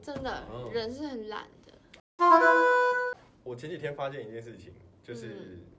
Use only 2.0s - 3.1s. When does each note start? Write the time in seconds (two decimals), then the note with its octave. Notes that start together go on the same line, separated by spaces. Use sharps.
2.20 F4
2.30 E4
2.41 B4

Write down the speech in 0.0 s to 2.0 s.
真的哦人是很懒的。